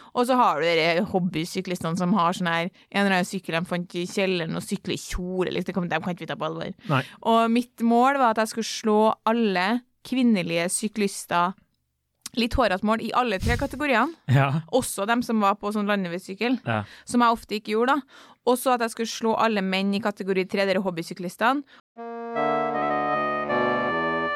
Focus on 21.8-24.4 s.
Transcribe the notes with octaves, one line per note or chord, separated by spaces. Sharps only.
A#3
D3 E5
D2 D#5
E5
D#5
D2
B2 D5
E2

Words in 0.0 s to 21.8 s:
Og så har du de hobbysyklistene som har sånn her en eller annen sykkel de fant i kjelleren og sykler i kjole. Liksom. De kan ikke vi ta på alvor. Nei. Og mitt mål var at jeg skulle slå alle kvinnelige syklister litt hårete mål i alle tre kategoriene. Ja. Også dem som var på sånn landeveissykkel, ja. som jeg ofte ikke gjorde, da. Og så at jeg skulle slå alle menn i kategori tre, dere hobbysyklistene.